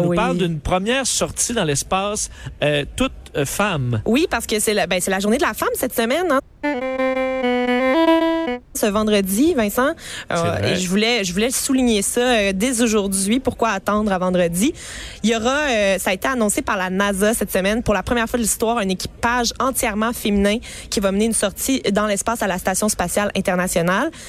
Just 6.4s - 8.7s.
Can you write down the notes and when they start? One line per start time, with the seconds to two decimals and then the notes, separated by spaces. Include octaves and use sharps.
6.64 D4
6.74 B3
6.81 C4
6.99 C4
7.16 C4
7.43 B3
7.68 B3
7.81 C4
7.94 E4
8.08 E4
8.21 E4
8.47 B3